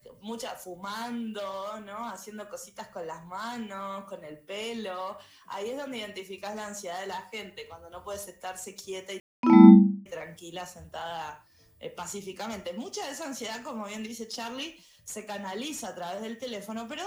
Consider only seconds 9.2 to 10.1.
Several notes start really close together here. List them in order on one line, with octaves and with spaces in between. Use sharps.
B3 E4 A3 G3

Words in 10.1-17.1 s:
tranquila sentada eh, pacíficamente. Mucha de esa ansiedad, como bien dice Charlie, se canaliza a través del teléfono, pero